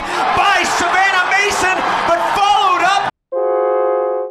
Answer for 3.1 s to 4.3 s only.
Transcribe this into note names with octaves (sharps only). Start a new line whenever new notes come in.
F4 F#4 G#4 C5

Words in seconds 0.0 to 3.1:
by Savannah Mason, but followed up